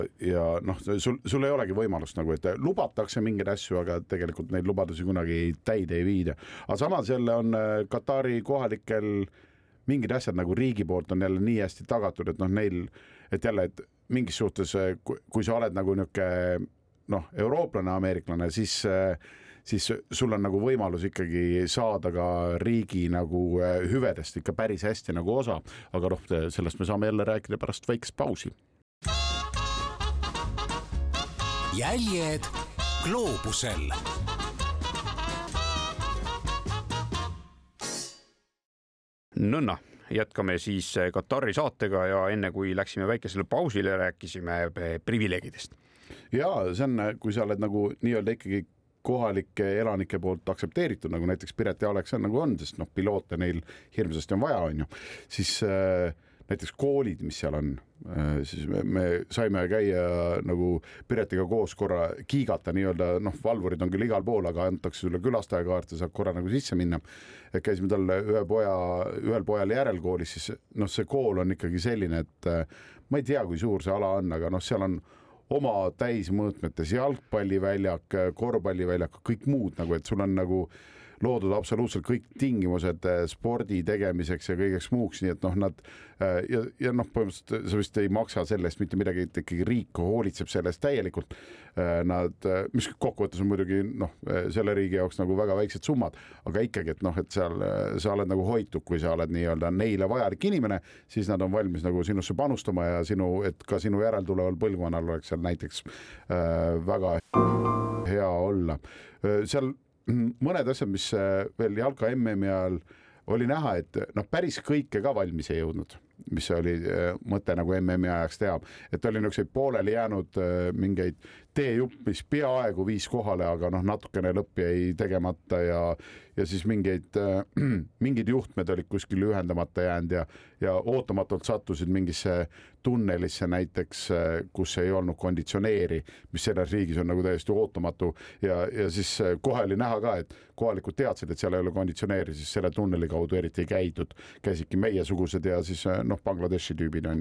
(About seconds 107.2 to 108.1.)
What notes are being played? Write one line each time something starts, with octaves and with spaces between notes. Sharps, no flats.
A#1 A2 F#3 A#3 C6 D6
C6 D6